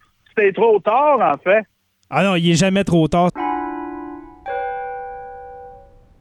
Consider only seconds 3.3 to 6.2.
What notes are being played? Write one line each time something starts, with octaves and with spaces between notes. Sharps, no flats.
D4 E4 F4 F#5 G#5 B5
B4 C#5 G5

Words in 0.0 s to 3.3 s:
C'était trop tard, en fait. Ah non, il est jamais trop tard.